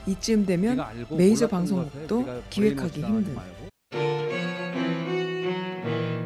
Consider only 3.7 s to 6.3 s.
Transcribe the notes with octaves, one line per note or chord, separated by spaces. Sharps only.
D3 F4 A#4
F3 B3 C#5
E3 F3 C4
F#4
F#3
A#2 D#3 E3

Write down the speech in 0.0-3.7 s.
이쯤 되면 메이저. 방송국도 기획하기 힘든 말고.